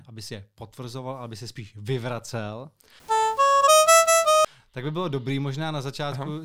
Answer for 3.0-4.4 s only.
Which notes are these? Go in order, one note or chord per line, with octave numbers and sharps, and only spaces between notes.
A4
C#5
C#5
D#5
E5
E5
D#5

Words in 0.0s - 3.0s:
aby si je potvrzoval, ale aby se spíš vyvracel.